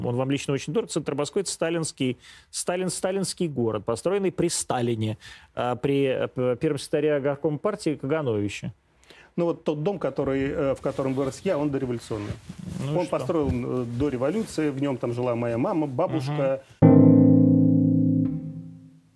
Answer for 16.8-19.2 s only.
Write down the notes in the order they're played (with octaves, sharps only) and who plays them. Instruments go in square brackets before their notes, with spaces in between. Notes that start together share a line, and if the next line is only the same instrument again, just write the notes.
[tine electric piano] A2 D#3 E3 C4 D4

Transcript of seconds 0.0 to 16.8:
Он вам лично очень дорог. Центр Москвы– это сталинский, Сталин, сталинский город, построенный при Сталине, а, при э, первом секретаре горкома партии Кагановиче. Ну вот тот дом, который, э, в котором вырос я, он дореволюционный. Ну он что? построен э, до революции, в нем там жила моя мама, бабушка.